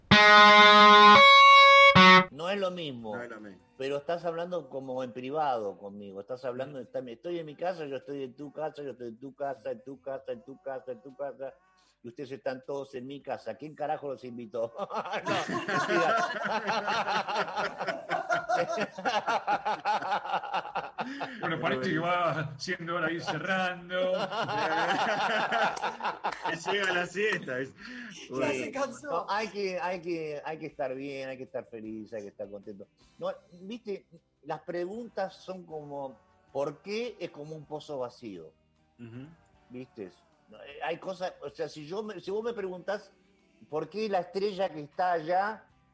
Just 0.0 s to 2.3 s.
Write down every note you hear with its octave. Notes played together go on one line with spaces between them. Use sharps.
G#3
C#5
F#3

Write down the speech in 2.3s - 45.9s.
No es lo mismo. Pero estás hablando como en privado conmigo. Estás hablando, estoy en mi casa, yo estoy en tu casa, yo estoy en tu casa, en tu casa, en tu casa, en tu casa. Y ustedes están todos en mi casa. ¿Quién carajo los invitó? Bueno, parece que va siendo hora de ir cerrando. llega la siesta. Ya se cansó. hay, que, hay, que, hay que estar bien, hay que estar feliz, hay que estar contento. No, Viste, las preguntas son como, ¿por qué es como un pozo vacío? ¿Viste? Eh, hay cosas, o sea, si, yo si vos me preguntás por qué la estrella que está allá,